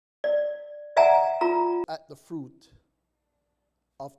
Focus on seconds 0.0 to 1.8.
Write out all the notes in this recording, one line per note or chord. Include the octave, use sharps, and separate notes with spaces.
D5
D5 E5 F#5 G#5 A#5
F4 A#5